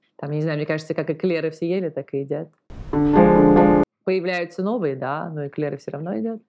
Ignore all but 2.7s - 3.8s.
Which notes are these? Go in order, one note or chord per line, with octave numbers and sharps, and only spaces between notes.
D3
F3 G#3 D4
D3
F3 G#3 D4